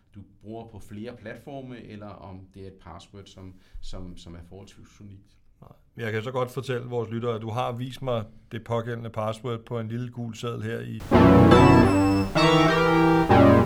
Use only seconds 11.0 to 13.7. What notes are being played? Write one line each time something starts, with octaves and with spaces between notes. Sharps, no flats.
B1 F#2 A#2 E3 A3
G1 F#2 B2 E4 A5 E7
G2 E7
D#3 E3 E5 A#5 C#6 D6
E3 G4 A#4
F#2 A#2 G3 G#3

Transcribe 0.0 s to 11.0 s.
du bruger på flere platforme, eller om det er et password, som, som, som er forholdsvis unikt. Jeg kan så godt fortælle vores lyttere, at du har vist mig det pågældende password på en lille gul seddel her i